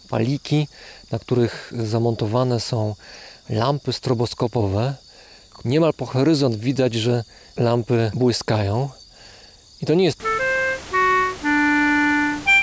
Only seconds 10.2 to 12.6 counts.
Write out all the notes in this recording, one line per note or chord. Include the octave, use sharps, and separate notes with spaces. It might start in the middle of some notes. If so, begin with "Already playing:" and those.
A4
C5
F#4
D4
G5